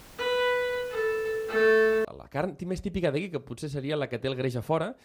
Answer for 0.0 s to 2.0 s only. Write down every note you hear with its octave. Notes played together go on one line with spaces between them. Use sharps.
B4
A4
A3 A4